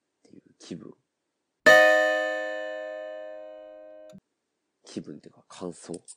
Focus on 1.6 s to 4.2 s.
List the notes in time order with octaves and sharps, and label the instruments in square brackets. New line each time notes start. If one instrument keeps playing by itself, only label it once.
[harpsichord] D#4 C5 F#5 [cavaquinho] D#5 [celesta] A6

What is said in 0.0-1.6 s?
ていう気分。